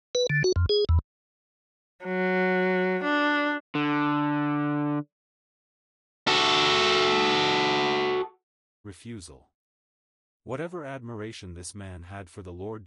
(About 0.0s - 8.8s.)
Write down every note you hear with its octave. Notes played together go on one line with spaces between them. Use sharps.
B4
D3
F#4
F2
G#4
E2
F#3
D4
D3
F#4 A4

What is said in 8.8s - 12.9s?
refusal. Whatever admiration this man had for the Lord